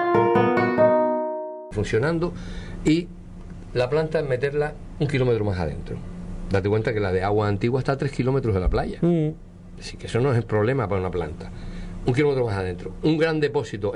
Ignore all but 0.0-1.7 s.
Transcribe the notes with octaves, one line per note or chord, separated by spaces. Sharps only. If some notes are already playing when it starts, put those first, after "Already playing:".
Already playing: F4
A#4
B3
F#4
D#4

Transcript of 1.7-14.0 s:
funcionando y la planta meterla un kilómetro más adentro. Date cuenta que la de agua antigua está a tres kilómetros de la playa. Mm. Así que eso no es el problema para una planta. Un kilómetro más adentro. Un gran depósito